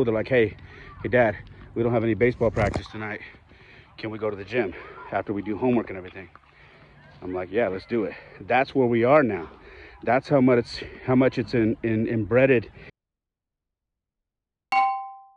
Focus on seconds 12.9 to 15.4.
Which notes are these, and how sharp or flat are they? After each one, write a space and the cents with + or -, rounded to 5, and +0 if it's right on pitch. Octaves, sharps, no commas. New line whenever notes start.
G5 +0 C6 -15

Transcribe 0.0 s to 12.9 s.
They're like, hey, hey, dad, we don't have any baseball practice tonight. Can we go to the gym after we do homework and everything? I'm like, yeah, let's do it. That's where we are now. That's how much it's how much it's in, in embedded